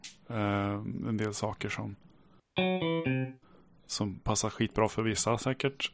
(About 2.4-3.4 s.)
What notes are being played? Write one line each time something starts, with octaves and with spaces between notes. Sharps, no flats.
F#3
E3
C3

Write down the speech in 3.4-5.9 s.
som passar skitbra för vissa säkert.